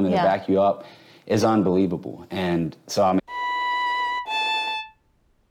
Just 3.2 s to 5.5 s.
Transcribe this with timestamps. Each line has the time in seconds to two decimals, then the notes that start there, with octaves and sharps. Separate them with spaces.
3.31 B5
4.28 A5